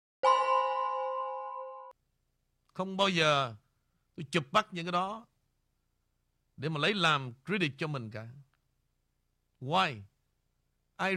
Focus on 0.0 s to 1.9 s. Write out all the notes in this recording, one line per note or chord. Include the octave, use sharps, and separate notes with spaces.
C5 G#5 B5 C6